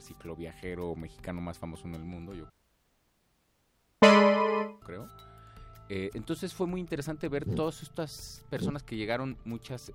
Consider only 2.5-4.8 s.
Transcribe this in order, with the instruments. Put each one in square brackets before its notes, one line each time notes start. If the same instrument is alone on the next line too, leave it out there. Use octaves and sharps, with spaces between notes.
[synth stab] G#3 A4 D5 B5 C6 D#7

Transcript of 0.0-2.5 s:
cicloviajero mexicano más famoso en el mundo, yo